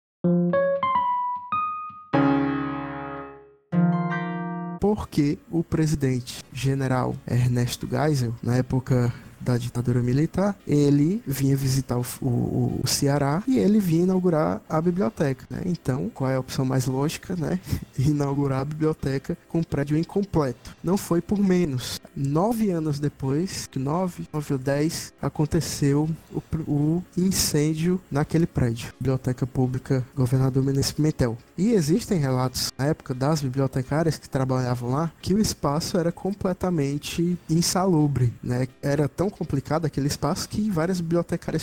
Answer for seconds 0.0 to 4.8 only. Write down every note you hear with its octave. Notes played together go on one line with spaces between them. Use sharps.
F3
C#5
C6
B5
D#6
C#2 D#3 C#4 G#5
D#3 F3
C6
A#5 D6 G6 B6